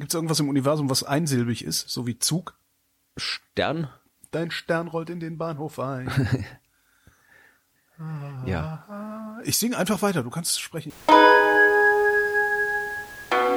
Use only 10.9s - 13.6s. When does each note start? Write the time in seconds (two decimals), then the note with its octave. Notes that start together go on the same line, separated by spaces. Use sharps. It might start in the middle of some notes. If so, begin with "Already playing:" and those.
11.09 D#4 G#4 B4 G#5 G#6
13.31 B2 C#4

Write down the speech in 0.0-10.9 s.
Gibt's irgendwas im Universum, was einsilbig ist, so wie Zug? Stern? Dein Stern rollt in den Bahnhof ein. ja. Ich singe einfach weiter, du kannst sprechen.